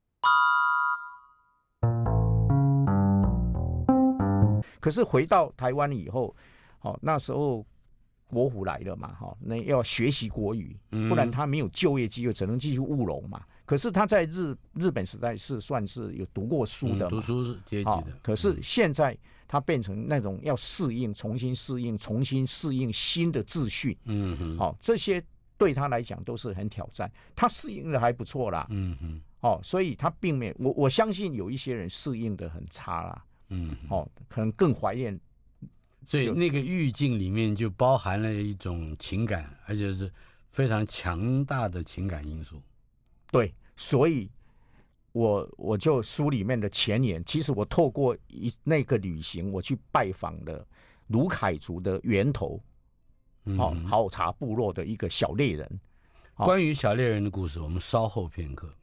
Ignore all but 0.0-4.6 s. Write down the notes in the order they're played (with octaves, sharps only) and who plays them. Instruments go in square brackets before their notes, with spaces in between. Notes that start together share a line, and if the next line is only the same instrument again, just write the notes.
[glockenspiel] B5 C#6 D#6 F6
[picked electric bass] A#2
A1
C#3
G2
A#1
E1
C4
G2
G#2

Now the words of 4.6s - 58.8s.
可是回到台湾以后，好那时候国府来了嘛哈，那要学习国语，不然他没有就业机会，只能继续务农嘛。可是他在日日本时代是算是有读过书的，读书阶级的。可是现在他变成那种要适应，重新适应，重新适应新的秩序。嗯哼，好，这些对他来讲都是很挑战。他适应的还不错啦。嗯哼。哦，所以他并没有我我相信有一些人适应的很差啦，嗯，哦，可能更怀念，所以那个意境里面就包含了一种情感，而且是非常强大的情感因素。对，所以我我就书里面的前言，其实我透过一那个旅行，我去拜访了卢凯族的源头，哦，好茶部落的一个小猎人。关于小猎人的故事，我们稍后片刻。